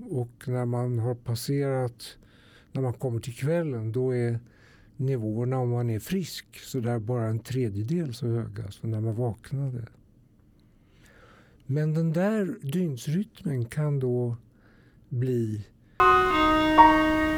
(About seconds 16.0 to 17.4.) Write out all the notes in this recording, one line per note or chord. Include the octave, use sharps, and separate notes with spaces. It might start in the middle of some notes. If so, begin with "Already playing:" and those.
Already playing: F#4 C6 D#6
D#4
A#5 C#6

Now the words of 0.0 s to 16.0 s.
Och när man har passerat, när man kommer till kvällen, då är nivåerna om man är frisk så där bara en tredjedel så höga som när man vaknade. Men den där dygnsrytmen kan då bli